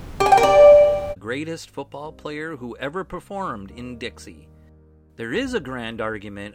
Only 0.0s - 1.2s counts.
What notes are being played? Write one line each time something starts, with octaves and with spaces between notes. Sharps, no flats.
G4
G#5
G5
A#4
D5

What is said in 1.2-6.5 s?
greatest football player who ever performed in Dixie. There is a grand argument